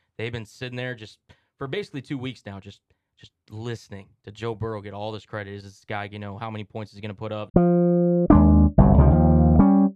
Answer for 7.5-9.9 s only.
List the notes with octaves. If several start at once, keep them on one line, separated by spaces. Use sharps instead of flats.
F3
D#2 G#3 D4
G1 C2 F#2
C#2 C3 D#3 F3
D#2 F3
G3 C#4